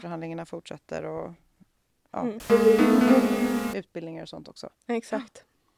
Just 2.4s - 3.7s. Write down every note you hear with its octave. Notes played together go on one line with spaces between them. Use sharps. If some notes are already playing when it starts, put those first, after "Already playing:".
G#3 A#3 A#4
A4
A3 B3 D#4
C#4
B3
G#3 A#3 C4
B3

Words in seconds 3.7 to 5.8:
utbildningar och sånt också. Exakt.